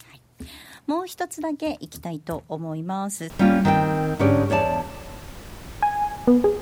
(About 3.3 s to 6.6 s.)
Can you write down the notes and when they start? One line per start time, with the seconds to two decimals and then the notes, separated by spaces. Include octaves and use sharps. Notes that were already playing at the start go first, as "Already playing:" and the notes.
3.39 G3 A#3 C#4 F4
3.65 D#3 C4 E5 G5
4.19 G#2 D3 G#3 C#4 G4 D5
4.50 E2 C#5 D5 A5
5.82 G#5
6.27 B3
6.44 G#4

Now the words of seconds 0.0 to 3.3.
はいもう一つだけいきたいと思います。